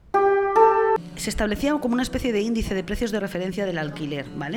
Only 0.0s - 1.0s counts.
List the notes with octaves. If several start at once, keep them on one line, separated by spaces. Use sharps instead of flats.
G4
A4